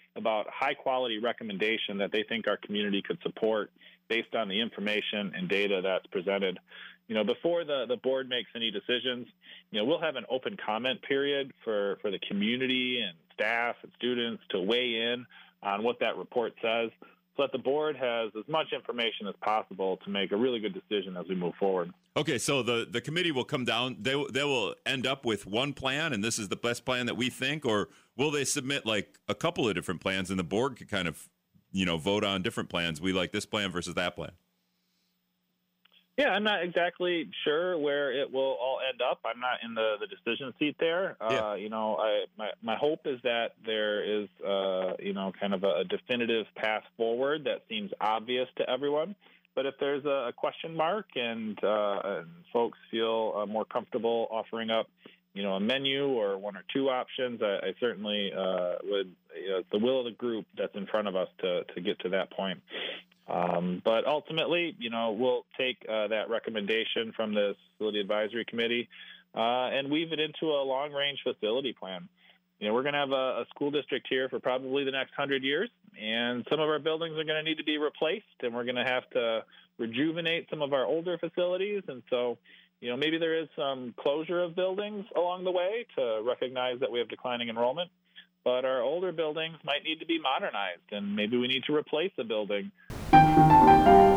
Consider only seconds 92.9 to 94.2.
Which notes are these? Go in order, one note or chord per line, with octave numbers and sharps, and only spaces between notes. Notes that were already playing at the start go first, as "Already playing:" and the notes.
D#3 G5
D#3
A5
D#2
G5
G3 F5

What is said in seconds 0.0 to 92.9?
about high quality recommendation that they think our community could support based on the information and data that's presented. You know, before the, the board makes any decisions, you know, we'll have an open comment period for, for the community and staff and students to weigh in on what that report says so that the board has as much information as possible to make a really good decision as we move forward. Okay, so the, the committee will come down. They they will end up with one plan, and this is the best plan that we think, or will they submit like a couple of different plans, and the board could kind of you know vote on different plans. We like this plan versus that plan. Yeah, I'm not exactly sure where it will all end up. I'm not in the, the decision seat there. Uh. You know, I, my, my hope is that there is, uh, you know, kind of a, a definitive path forward that seems obvious to everyone. But if there's a, question mark and, uh, and folks feel uh, more comfortable offering up, you know, a menu or one or two options, I, I certainly uh, would. You know, it's the will of the group that's in front of us to to get to that point. Um, but ultimately, you know, we'll take uh, that recommendation from the facility advisory committee uh, and weave it into a long range facility plan. You know, we're going to have a, a, school district here for probably the next hundred years, and some of our buildings are going to need to be replaced, and we're going to have to rejuvenate some of our older facilities. And so, you know, maybe there is some closure of buildings along the way to recognize that we have declining enrollment. But our older buildings might need to be modernized, and maybe we need to replace a building